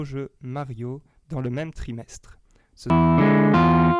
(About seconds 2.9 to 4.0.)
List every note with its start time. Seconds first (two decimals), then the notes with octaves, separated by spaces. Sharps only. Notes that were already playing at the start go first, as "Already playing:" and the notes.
Already playing: E2 E4
3.18 D3 G#3
3.54 E2 F4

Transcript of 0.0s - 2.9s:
jeu Mario dans le même trimestre. Ce